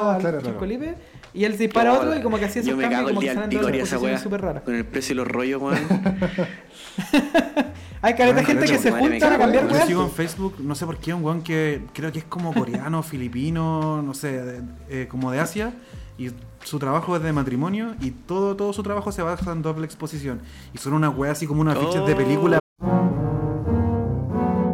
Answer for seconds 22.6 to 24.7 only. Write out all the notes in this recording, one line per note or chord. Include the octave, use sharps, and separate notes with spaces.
B1 F3 F#3 A#3 C#4
G#1 A#2 D3 D#3
E2 G2 D3 D#3 A#3
C#2 C3
E2 F#3 A3 B3